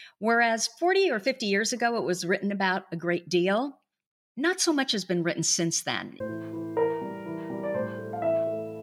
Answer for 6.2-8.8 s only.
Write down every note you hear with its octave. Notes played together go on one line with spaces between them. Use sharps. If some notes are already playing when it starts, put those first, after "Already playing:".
Already playing: A2 C5
E3
E3
E3 A#4
G3
E3
G3
D5
A2 C5
A3
F5
E3 E5
A3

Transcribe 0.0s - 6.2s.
Whereas 40 or 50 years ago, it was written about a great deal. Not so much has been written since then.